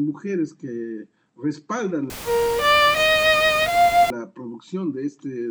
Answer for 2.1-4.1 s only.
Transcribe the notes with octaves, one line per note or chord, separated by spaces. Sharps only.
A#4
D5
D#5
F5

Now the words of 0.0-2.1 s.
mujeres que respaldan